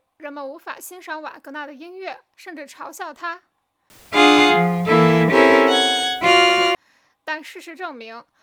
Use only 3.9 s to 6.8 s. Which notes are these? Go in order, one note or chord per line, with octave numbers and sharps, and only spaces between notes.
D4 F4 G#4 F5 F#5 D#6
F3
E3 A#3 E4 A4
C4 C#4 E4 G4 A4 A#4
F#5 G#6
F4 F#4 D5 F6